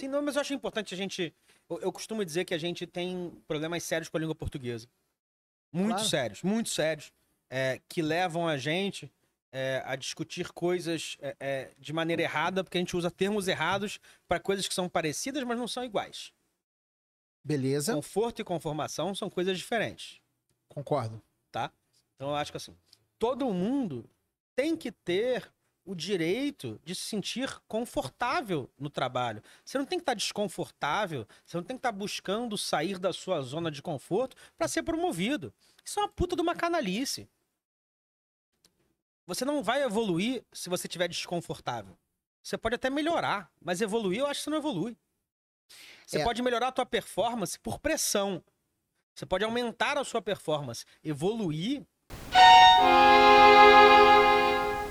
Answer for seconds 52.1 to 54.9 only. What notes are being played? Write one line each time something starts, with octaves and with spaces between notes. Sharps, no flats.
F#5 A#5
C4 F4 G#4